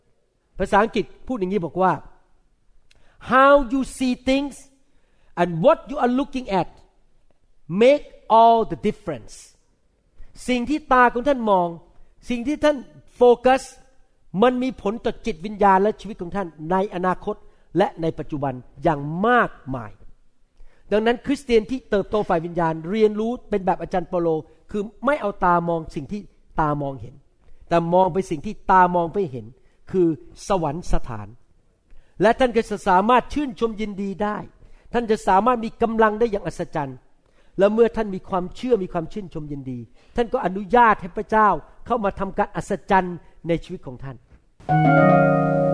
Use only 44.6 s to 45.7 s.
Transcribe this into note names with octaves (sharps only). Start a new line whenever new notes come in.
D#3 F#5
C#4 F5
D#5
F#3
F5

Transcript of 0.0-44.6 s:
ภาษาอังกฤษพูดอย่างนี้บอกว่า how you see things and what you are looking at make all the difference สิ่งที่ตาของท่านมองสิ่งที่ท่านโฟกัสมันมีผลต่อจิตวิญญาณและชีวิตของท่านในอนาคตและในปัจจุบันอย่างมากมายดังนั้นคริสเตียนที่เติบโตฝ่ายวิญญาณ เรียนรู้เป็นแบบอาจารย์เปโลคือไม่เอาตามองสิ่งที่ตามองเห็นแต่มองไปสิ่งที่ตามองไม่เห็นคือสวรรค์สถานและท่านก็จะสามารถชื่นชมยินดีได้ท่านจะสามารถมีกำลังได้อย่างอัศจรรย์และเมื่อท่านมีความเชื่อมีความชื่นชมยินดีท่านก็อนุญาตให้พระเจ้าเข้ามาทำการอัศจรรย์ในชีวิตของท่าน